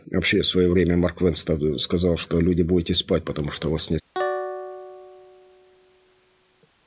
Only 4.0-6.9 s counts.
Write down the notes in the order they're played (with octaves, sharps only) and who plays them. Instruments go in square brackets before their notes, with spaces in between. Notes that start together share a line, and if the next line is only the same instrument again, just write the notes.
[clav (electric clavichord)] F#4 D5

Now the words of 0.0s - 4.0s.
Вообще, в свое время Марк Вен сказал, что люди будете спать, потому что во сне